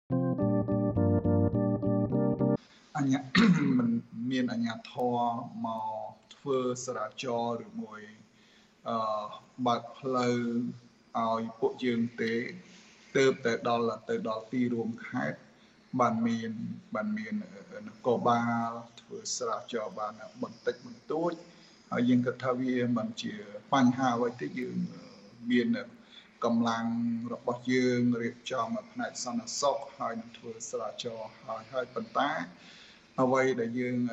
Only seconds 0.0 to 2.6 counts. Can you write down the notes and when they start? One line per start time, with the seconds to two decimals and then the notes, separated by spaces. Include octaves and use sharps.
0.10 C3 F3 C4
0.38 A#2 G3 D4
0.68 A#2 G3 D4
0.95 G2 F3 A#3 D4
1.24 G2 F3 A#3 D4
1.53 A#2 G3 D4
1.82 A#2 G3 D4
2.10 C3 G3 A#3 D4
2.39 C3 G3 A#3 D4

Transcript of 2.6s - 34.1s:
អញ្ញាมันមានអញ្ញាធរមកធ្វើសរាចរឬមួយអឺបើកផ្លូវឲ្យពួកយើងទេទៅតែដល់ទៅដល់ទីរួមខេត្តបានមានបានមាននគរបាលធ្វើស្រាវជ្រាវបានបន្តិចបន្តួចហើយយើងគិតថាវាមិនជាបញ្ហាអ្វីទេយើងមានកម្លាំងរបស់យើងរៀបចំផ្នែកសន្តិសុខហើយនឹងធ្វើស្រាវជ្រាវហើយហើយប៉ុន្តែអ្វីដែលយើង